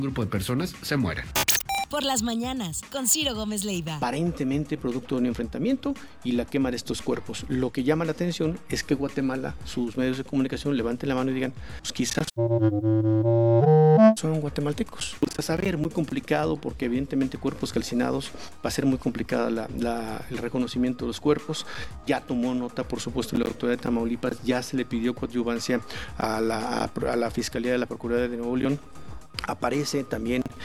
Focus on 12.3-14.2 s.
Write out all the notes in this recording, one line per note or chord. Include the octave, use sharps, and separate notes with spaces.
A#2
A#2
A2
G#2
A2
A2
A#2
D3
D#3
A3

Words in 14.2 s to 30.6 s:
son guatemaltecos. Pues a saber, muy complicado porque evidentemente cuerpos calcinados va a ser muy complicada el reconocimiento de los cuerpos. Ya tomó nota, por supuesto, la autoridad de Tamaulipas, ya se le pidió coadyuvancia a la, a la Fiscalía de la Procuraduría de Nuevo León aparece también